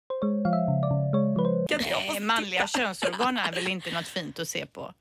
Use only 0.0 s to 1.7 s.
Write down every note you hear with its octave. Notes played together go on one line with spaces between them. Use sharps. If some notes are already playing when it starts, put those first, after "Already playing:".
C5
G#3 C#5
F3 F5
E5
C#3
D5
C#3
G#3 C#5
F3 B4
C5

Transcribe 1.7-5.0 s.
Kan inte jag få Nej, manliga titta? könsorgan är väl inte något fint att se på?